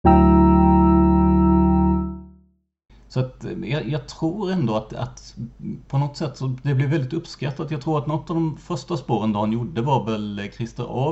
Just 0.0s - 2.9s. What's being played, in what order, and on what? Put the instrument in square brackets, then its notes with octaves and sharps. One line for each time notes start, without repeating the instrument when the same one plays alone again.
[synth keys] D2 F#3 E4 G5 A#5 E6